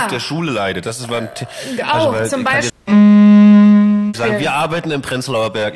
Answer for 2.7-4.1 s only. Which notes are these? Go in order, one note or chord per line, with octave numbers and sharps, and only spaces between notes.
G#3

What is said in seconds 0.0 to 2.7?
Ruf der Schule leidet. Das ist beim also, Auch, zum Beispiel.